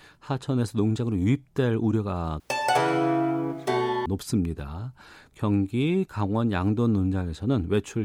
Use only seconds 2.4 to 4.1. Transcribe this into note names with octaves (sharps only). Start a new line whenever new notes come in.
A5
F#5
C#3 E3
B2 A3